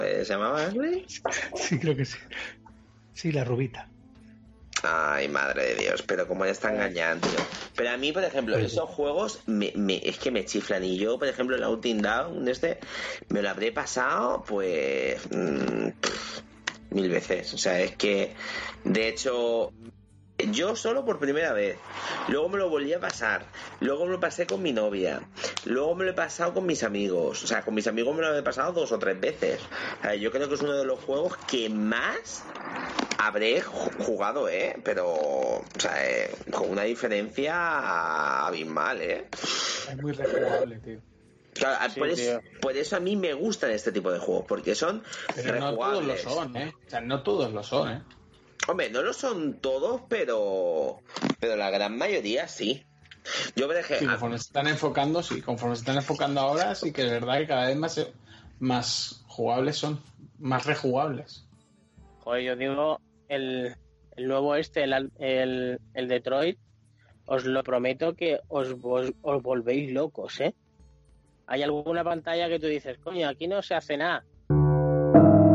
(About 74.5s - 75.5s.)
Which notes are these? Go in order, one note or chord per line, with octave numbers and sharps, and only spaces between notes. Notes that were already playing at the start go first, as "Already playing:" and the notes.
Already playing: D2
G#2 E3 E5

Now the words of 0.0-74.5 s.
¿Eh, ¿Se llamaba Ashley? Sí, creo que sí. Sí, la rubita. Ay, madre de Dios, pero como ya está engañando. Pero a mí, por ejemplo, Pues sí. esos juegos me, me- es que me chiflan. Y yo, por ejemplo, el Outing Down, este, me lo habré pasado, pues, mm, pff, mil veces. O sea, es que, de hecho, yo solo por primera vez. Luego me lo volví a pasar. Luego me lo pasé con mi novia. Luego me lo he pasado con mis amigos. O sea, con mis amigos me lo he pasado dos o tres veces. O sea, yo creo que es uno de los juegos que más habré ju- jugado, ¿eh? Pero, o sea, eh, con una diferencia abismal, ¿eh? Es muy rejugable, tío. Claro, Sí, por, eso, por eso a mí me gustan este tipo de juegos, porque son Pero no todos lo son, ¿eh? O sea, no todos lo son, ¿eh? Hombre, no lo son todos, pero pero la gran mayoría sí. Yo por Sí, ejemplo, conforme se están enfocando, sí, conforme se están enfocando ahora, sí que es verdad que cada vez más, más jugables son, más rejugables. Joder, yo digo, el, el nuevo este, el, el, el Detroit, os lo prometo que os, vos- os volvéis locos, ¿eh? Hay alguna pantalla que tú dices, coño, aquí no se hace nada,